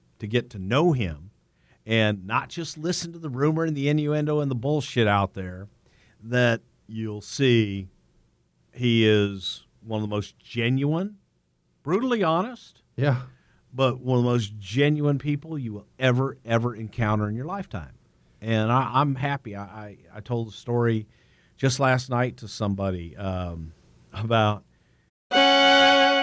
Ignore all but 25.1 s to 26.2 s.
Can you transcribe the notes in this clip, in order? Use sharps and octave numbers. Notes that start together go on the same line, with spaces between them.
C#4 F#5